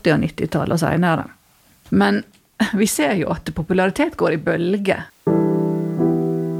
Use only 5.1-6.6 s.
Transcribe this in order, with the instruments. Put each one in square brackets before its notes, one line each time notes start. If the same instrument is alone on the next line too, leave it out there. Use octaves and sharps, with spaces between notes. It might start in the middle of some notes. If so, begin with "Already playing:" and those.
[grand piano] E3 G3 D4 A4
E3 B3 E4 G4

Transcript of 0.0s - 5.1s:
og 90-tallet og seinere. Men vi ser jo at popularitet går i bølger.